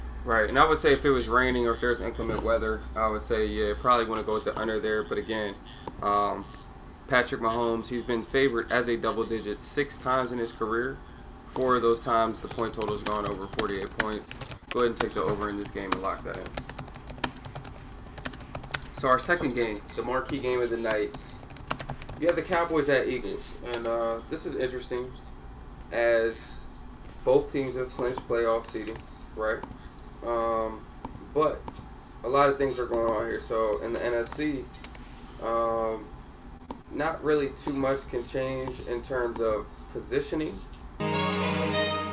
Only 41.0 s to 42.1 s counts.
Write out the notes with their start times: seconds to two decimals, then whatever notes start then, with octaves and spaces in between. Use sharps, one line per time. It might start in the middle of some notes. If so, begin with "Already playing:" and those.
Already playing: F#2 D#3 G#3 D#4
41.12 C#5
41.42 B4
41.71 D#5